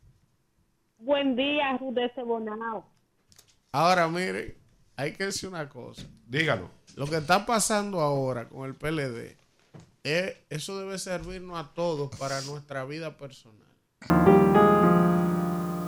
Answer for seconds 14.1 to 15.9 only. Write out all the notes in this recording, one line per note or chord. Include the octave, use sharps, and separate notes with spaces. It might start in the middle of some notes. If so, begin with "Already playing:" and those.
Already playing: D#2 D3 F3 E4 F4
D#2 G3 G4
F3 G#3 G#4
F3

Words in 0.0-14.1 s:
Buen día, Ruth de Bonao. Ahora, mire, hay que decir una cosa. Dígalo. Lo que está pasando ahora con el PLD, es, eso debe servirnos a todos para nuestra vida personal.